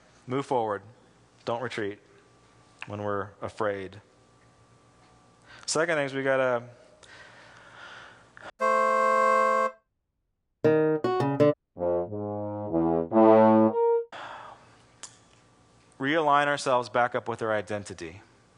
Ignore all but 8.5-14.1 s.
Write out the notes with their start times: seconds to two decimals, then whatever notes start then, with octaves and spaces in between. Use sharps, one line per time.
8.61 A3 C5
10.64 D#3
11.04 F#4
11.20 C#3
11.40 D3
11.78 F2
12.09 G#2
12.70 E2
13.13 A2
13.70 A#4